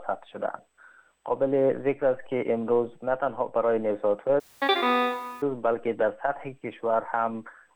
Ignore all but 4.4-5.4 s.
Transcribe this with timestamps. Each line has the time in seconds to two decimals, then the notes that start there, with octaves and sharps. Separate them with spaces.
4.62 C#4
4.69 G4
4.75 F4
4.82 B3